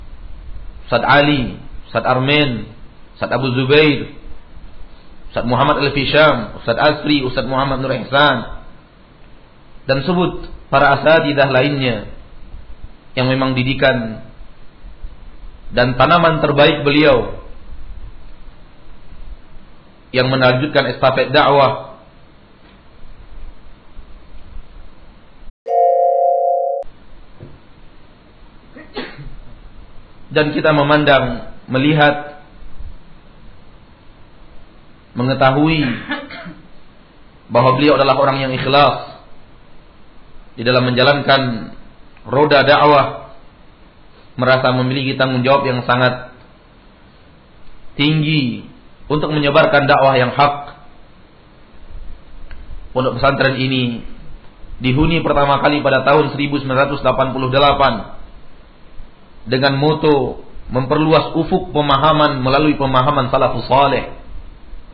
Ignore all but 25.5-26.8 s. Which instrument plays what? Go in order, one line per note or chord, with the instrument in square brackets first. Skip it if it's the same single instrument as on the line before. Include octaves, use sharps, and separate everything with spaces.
[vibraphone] A#4 C5 C#5 F5 F#5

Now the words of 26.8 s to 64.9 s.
Dan kita memandang melihat mengetahui bahwa beliau adalah orang yang ikhlas di dalam menjalankan roda dakwah merasa memiliki tanggung jawab yang sangat tinggi untuk menyebarkan dakwah yang hak. Pondok pesantren ini dihuni pertama kali pada tahun 1988 dengan moto memperluas ufuk pemahaman melalui pemahaman salafus saleh.